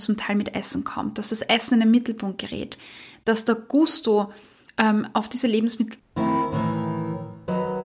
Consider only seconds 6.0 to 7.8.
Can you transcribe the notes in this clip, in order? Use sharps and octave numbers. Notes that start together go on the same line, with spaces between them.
D#3 A3 C4 E4
A2 D#3 E3
D#3 F#3 B4 D#5